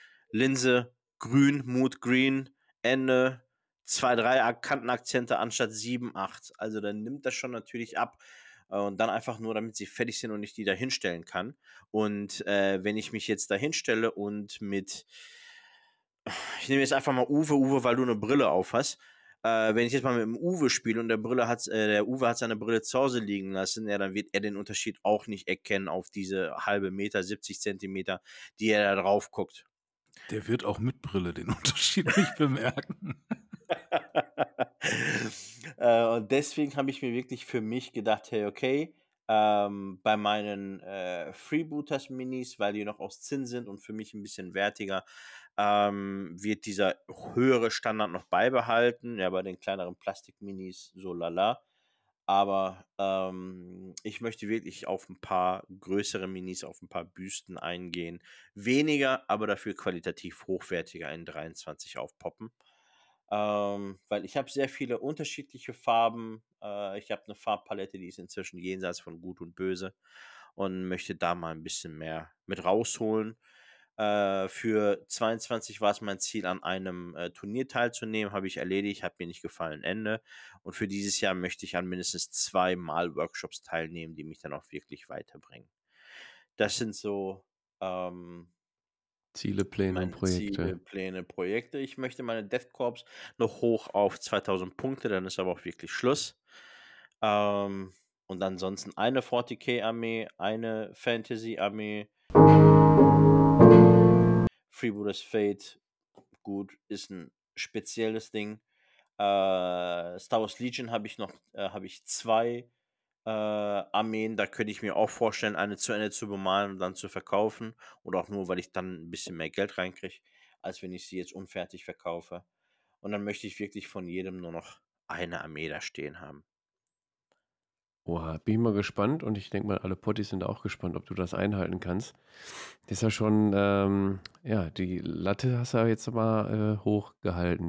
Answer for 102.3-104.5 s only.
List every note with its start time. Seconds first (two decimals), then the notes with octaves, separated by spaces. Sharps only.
102.35 G#2 D#3 G#3 C#4
102.97 G#2 D#3 G#3 C#4
103.59 A#2 F3 A3